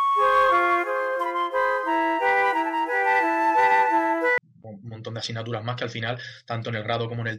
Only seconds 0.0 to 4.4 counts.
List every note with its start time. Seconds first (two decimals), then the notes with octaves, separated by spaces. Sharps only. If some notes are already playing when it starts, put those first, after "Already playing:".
Already playing: C#6
0.15 G#4 C5
0.50 F4
0.84 G#4 C5
1.17 F4 C6
1.25 B5
1.33 C6
1.51 G#4 C5 B5
1.85 E4 A#5
2.19 G4 B4
2.42 B5
2.52 E4 A#5
2.65 A5
2.70 A#5
2.87 G4 B4 G#5
3.03 A5
3.21 E4
3.54 G4 B4
3.88 E4
4.22 B4